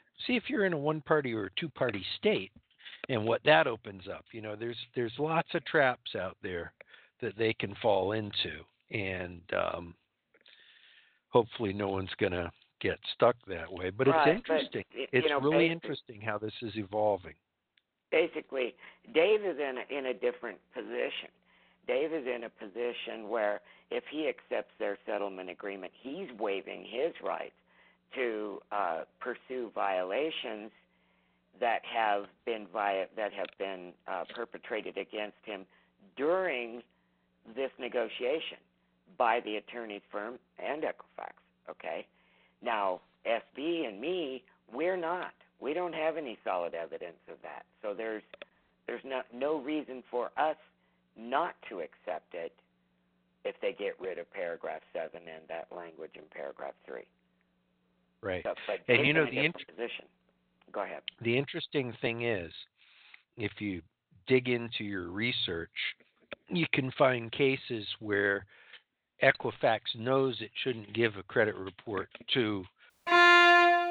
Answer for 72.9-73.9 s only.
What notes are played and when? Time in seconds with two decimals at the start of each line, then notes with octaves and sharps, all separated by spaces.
73.09 F4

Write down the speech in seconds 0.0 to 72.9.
see if you're in a one party or a two party state and what that opens up. You know, there's there's lots of traps out there that they can fall into, and um, hopefully, no one's going to get stuck that way. But Right, it's interesting. y- it's know, really interesting how this is evolving. basically Dave is in a, in a different position. Dave is in a position where if he accepts their settlement agreement, he's waiving his rights to uh, pursue violations that have been via, that have been uh, perpetrated against him during this negotiation by the attorney's firm and Equifax. Okay, now SB and me, we're not. We don't have any solid evidence of that. So there's there's no no reason for us not to accept it if they get rid of paragraph seven and that language in paragraph three. Right. So, And you know, the different int- position. Go ahead. The interesting thing is, if you dig into your research, you can find cases where Equifax knows it shouldn't give a credit report to